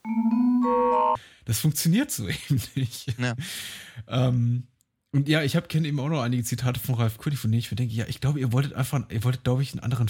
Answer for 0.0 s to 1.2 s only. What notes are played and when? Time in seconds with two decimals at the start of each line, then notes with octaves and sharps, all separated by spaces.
0.05 A3 A#3
0.31 B3
0.62 B4 A#5 C#6
0.92 D#5 A5 A#5 C6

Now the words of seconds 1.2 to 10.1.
Das funktioniert so eben nicht. Ja. Ähm, und ja, ich habe kenne eben auch noch einige Zitate von Ralf König, von denen ich mir denke, ja, ich glaube, ihr wolltet einfach, ihr wolltet, glaube ich, einen anderen